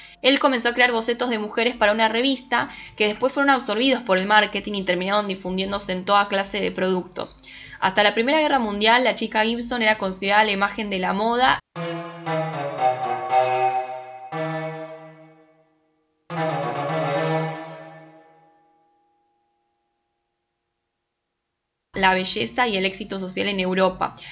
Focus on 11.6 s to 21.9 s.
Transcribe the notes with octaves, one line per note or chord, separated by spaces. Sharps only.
E3
D#3
C#3
B2
A#2
B2
D#3
E3
D#3
C#3
A#2
C#3
D#3
C#3
D#3